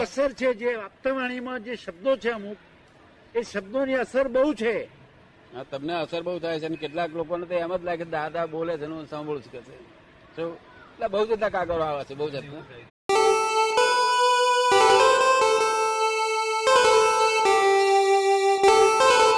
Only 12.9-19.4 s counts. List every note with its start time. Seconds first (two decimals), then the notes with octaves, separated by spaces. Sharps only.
13.09 G4
13.15 A4
13.77 B4
14.72 G4
14.81 A4
14.91 B4
15.00 C5
15.21 C5
15.41 A4
15.61 A4
16.67 C5
16.76 B4
16.85 A4
17.45 G4
18.63 G4
18.68 A4
19.00 C5
19.10 B4
19.20 A4